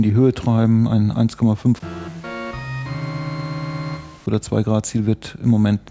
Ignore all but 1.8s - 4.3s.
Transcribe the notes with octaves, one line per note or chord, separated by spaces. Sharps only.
F2 E3
A#3 F4 C#5
C3 A#5 D#6
D#2 C#3 C6